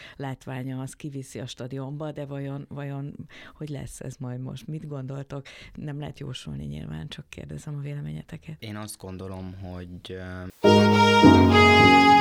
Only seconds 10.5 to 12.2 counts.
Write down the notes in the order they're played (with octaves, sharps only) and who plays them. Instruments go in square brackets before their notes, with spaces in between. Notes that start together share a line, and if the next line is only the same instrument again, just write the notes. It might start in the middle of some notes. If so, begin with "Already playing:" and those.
[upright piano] G#2 G#3 F#4 D#5 [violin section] A#4
[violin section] A#4
[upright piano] F#2 C#3 A#3 D#4
[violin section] G#4
[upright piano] C#3 F#3 C#4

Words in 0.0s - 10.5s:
látványa, az kiviszi a stadionba, de vajon, vajon hogy lesz ez majd most? Mit gondoltok? Nem lehet jósolni nyilván, csak kérdezem a véleményeteket. Én azt gondolom, hogy